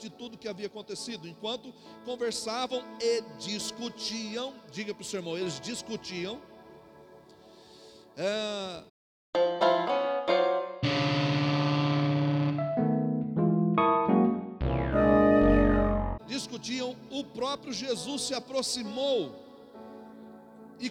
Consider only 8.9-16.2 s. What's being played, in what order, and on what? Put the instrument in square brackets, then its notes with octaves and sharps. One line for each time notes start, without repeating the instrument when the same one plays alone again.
[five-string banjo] F3
E3 F3 E4 F4
B3 C#4
F#3 F4 C5 D5
[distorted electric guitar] D3 C#4
[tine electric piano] E5
D#3 A3 B3
E3 G#3 F4
E4 A#4 A5 C#6 D#6
F#3 G#3 A#3 C#4 F#4
[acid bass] C2 [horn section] A#2 C#3 E3
[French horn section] A#2 D4 [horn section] G#3 [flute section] D5 D#5 D#6
[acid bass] F#1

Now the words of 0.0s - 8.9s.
de tudo que havia acontecido. Enquanto conversavam e discutiam, diga para o seu irmão, eles discutiam, é,